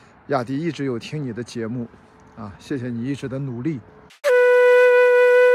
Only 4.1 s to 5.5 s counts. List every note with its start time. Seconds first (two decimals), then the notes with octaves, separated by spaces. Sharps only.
4.24 D5
4.29 B4